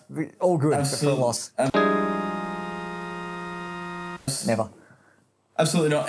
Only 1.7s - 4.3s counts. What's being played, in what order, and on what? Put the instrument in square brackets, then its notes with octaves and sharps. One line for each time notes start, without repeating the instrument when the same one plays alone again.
[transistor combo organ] F3 A#5 D#6 [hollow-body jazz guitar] G3 D4 E4 [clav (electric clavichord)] G#3 G#4